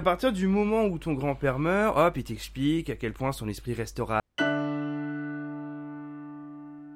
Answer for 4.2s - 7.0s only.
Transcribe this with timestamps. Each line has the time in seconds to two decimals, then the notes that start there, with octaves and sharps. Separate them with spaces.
4.38 D3 D4 E5 F#6 B6 F#7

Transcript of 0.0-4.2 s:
partir du moment où ton grand-père meurt, hop, il t'explique à quel point son esprit restera